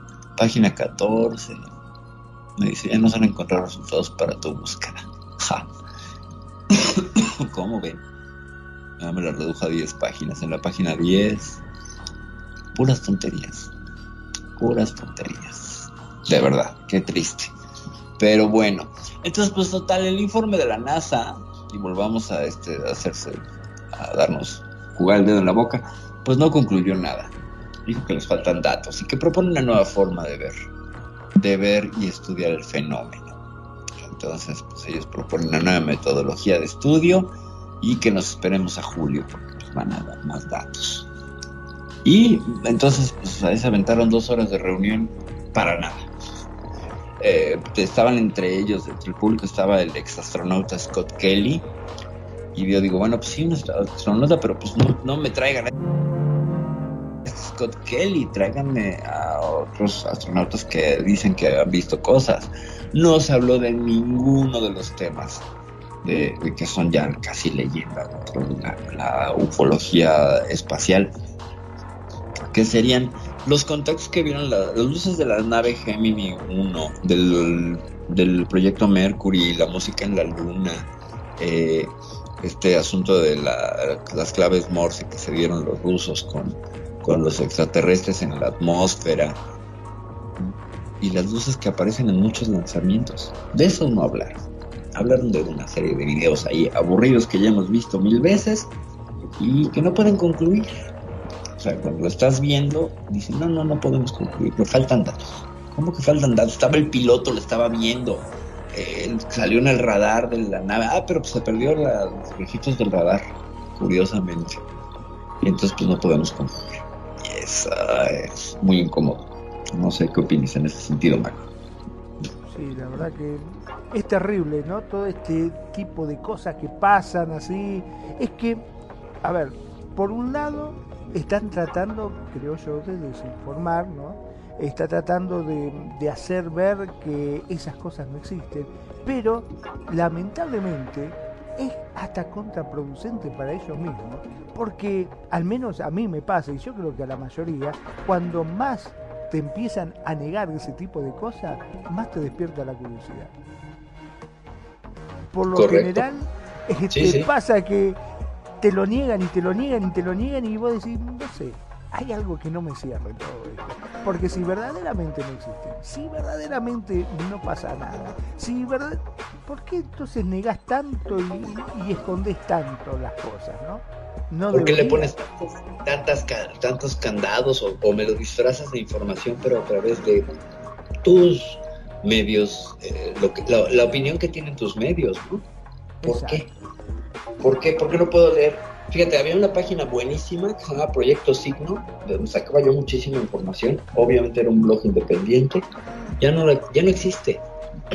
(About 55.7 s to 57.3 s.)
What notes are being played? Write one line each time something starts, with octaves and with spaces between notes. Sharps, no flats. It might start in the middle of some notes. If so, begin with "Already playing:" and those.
Already playing: D2 C3
D3 F3
D3 F3
D#3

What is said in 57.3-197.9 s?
este Scott Kelly, tráiganme a otros astronautas que dicen que han visto cosas. No se habló de ninguno de los temas de, que son ya casi leyenda dentro de la, ufología espacial, que serían los contactos que vieron la- las luces de la nave Gemini 1 del, del proyecto Mercury, la música en la luna, eh, este asunto de la- las claves Morse que se dieron los rusos con, con los extraterrestres en la atmósfera y las luces que aparecen en muchos lanzamientos. De eso no hablaron. Hablaron de una serie de videos ahí aburridos que ya hemos visto mil veces y que no pueden concluir. O sea, cuando lo estás viendo, dicen, no, no, no podemos concluir, pero faltan datos. ¿Cómo que faltan datos? Estaba el piloto, lo estaba viendo. eh, salió en el radar de la nave. Ah, pero pues se perdió los registros del radar, curiosamente. Y entonces pues no podemos concluir. Es muy incómodo. No sé qué opinas en ese sentido, Marco. Sí, la verdad que es terrible, ¿no? Todo este tipo de cosas que pasan así. Es que, a ver, por un lado están tratando, creo yo, de desinformar, ¿no? Está tratando de, de hacer ver que esas cosas no existen, pero lamentablemente es hasta contraproducente para ellos mismos, porque al menos a mí me pasa, y yo creo que a la mayoría, cuando más te empiezan a negar ese tipo de cosas, más te despierta la curiosidad. Por lo Correcto. general, Sí, te sí. pasa que te lo niegan y te lo niegan y te lo niegan y vos decís, no sé, hay algo que no me cierra en todo esto. Porque si verdaderamente no existen, si verdaderamente no pasa nada, si verdad, ¿por qué entonces negás tanto y, y escondés tanto las cosas, no? No ¿Por qué le pones tantos, tantas tantos candados o, o me lo disfrazas de información, pero a través de tus medios, eh, lo que, la, la opinión que tienen tus medios, ¿no? ¿Por qué? ¿Por qué? ¿Por qué no puedo leer? Fíjate, había una página buenísima que se llama Proyecto Signo, de donde sacaba yo muchísima información. Obviamente era un blog independiente. Ya no, ya no existe.